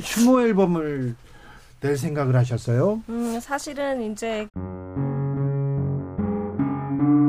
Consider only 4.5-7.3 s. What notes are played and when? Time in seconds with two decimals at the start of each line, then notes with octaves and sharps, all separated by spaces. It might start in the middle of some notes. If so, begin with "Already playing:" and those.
4.56 F#2
4.96 C#3
5.37 C#3
5.77 F#2
6.18 F#2 G#3
6.58 C#3 C#4
6.99 C#3 D4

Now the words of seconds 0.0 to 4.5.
추모 앨범을 낼 생각을 하셨어요? 음, 사실은 이제